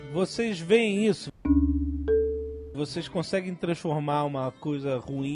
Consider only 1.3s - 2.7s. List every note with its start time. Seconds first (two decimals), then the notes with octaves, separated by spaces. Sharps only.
1.45 D2 C#4 D4
2.08 A4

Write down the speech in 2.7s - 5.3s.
Vocês conseguem transformar uma coisa ruim?